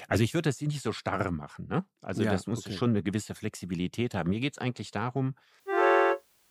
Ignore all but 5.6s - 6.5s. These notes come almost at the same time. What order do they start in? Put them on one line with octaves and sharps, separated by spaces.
G4 F4 A4 C#5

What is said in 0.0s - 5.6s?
Also ich würde das nicht so starr machen. Ne? Also ja, das muss okay. schon eine gewisse Flexibilität haben. Mir geht es eigentlich darum,